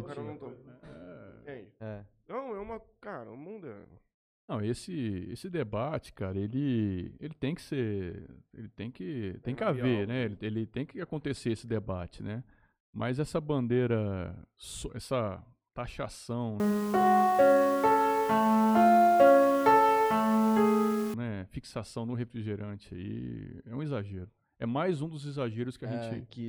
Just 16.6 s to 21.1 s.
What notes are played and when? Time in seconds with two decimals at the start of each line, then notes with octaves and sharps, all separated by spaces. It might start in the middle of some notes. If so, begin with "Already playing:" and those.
Already playing: G#3
16.94 F#4
17.39 C#4
17.83 A4
18.29 A3
18.75 F4
19.20 C#4
19.66 A4
20.10 A3
20.56 G#4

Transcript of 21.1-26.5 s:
né, fixação no refrigerante aí é um exagero. É mais um dos exageros que a É, gente que